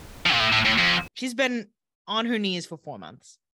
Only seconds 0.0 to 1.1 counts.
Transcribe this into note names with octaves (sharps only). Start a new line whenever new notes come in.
F3
A#2
A2
A2
A2
F2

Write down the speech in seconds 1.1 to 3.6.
She's been on her knees for four months.